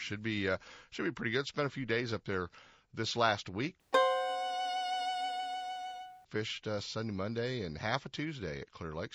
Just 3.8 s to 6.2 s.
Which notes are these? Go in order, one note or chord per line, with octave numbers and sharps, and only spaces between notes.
C5 F#5